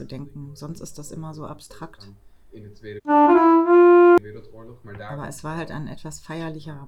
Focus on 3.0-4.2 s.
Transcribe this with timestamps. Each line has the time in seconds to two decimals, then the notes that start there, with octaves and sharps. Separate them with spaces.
3.07 D4
3.28 F4
3.35 E4
3.63 F4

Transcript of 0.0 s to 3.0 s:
denken. Sonst ist das immer so abstrakt.